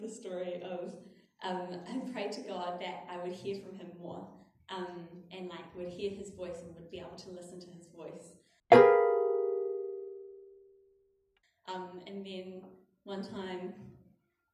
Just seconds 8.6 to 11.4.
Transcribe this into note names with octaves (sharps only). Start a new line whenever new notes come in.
G4 G#4 A#4 B4 F5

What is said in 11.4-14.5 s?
Um, and then one time